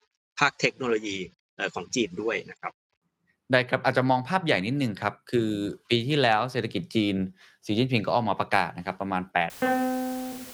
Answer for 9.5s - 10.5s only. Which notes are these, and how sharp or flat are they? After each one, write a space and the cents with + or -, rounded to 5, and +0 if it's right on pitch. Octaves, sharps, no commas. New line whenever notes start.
C4 -40